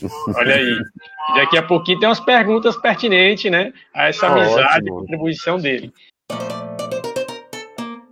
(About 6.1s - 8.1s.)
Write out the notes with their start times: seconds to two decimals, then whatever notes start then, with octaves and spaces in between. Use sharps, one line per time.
6.30 A#2 F3 A3 D5
6.40 C5
6.50 D5
6.79 D5
6.91 C5
7.04 A#4
7.16 C5
7.28 A#4
7.53 A4
7.78 A#3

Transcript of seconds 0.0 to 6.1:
Olha aí. Daqui a pouquinho tem umas perguntas pertinentes, né? A essa amizade e contribuição dele.